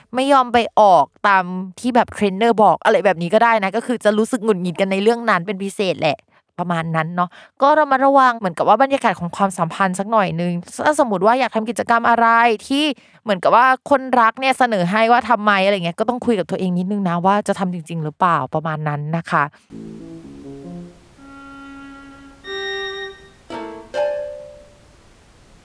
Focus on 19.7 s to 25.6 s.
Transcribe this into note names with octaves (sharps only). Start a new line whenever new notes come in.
A1
E3
C#2
C#3
F3
C#4
G4 A#6
A3 A#3 E4
C5 D5 F5 G#5 A5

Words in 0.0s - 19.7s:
ไม่ยอมไปออกตามที่แบบเทรนเนอร์บอกอะไรแบบนี้ก็ได้นะ ก็คือจะรู้สึกหงุดหงิดกันในเรื่องนั้นเป็นพิเศษแหละประมาณนั้นเนาะก็เรามาระวังเหมือนกับว่าบรรยากาศของความสัมพันธ์สักหน่อยนึงถ้าสมมติว่าอยากทำกิจกรรมอะไรที่เหมือนกับว่าคนรักเนี่ยเสนอให้ว่าทำไมอะไรเงี้ยก็ต้องคุยกับตัวเองนิดนึงนะว่าจะทำจริง ๆ หรือเปล่าประมาณนั้นนะคะ